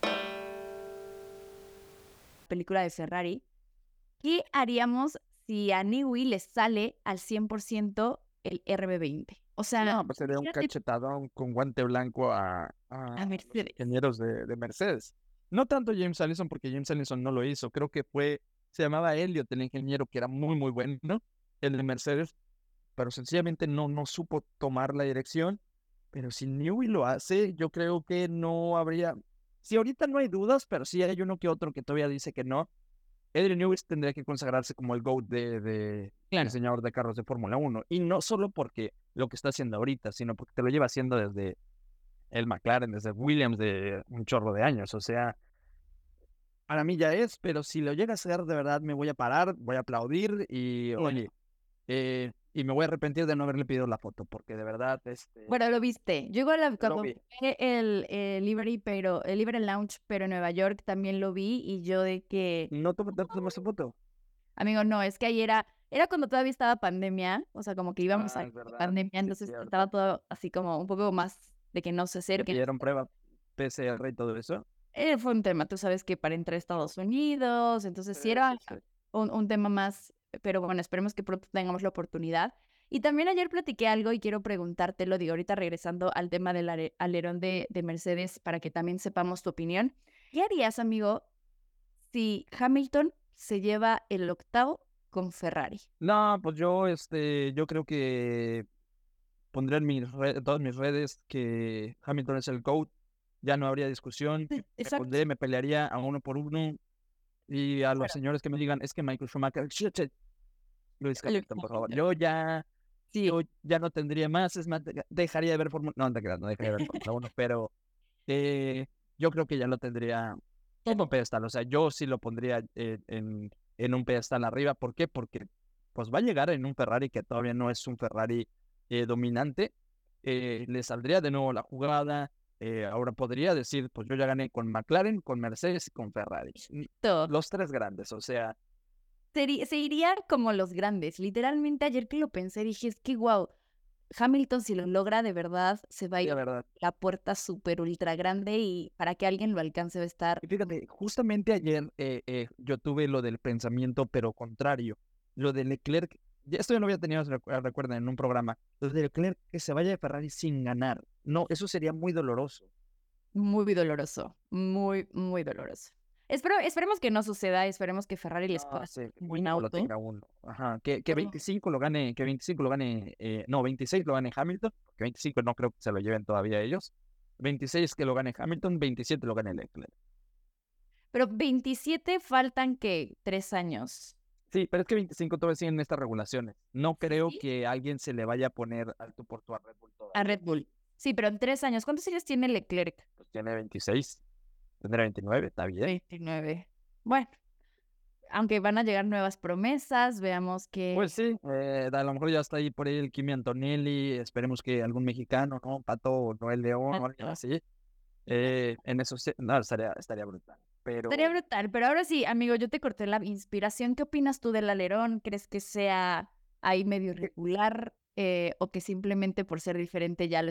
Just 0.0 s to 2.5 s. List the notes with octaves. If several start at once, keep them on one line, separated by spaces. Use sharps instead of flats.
G3 A3